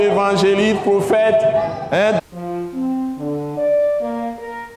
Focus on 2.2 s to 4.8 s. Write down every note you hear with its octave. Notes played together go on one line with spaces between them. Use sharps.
F3
C4
D3
D5
A#3
A#4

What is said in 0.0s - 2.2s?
évangéliste, prophète, un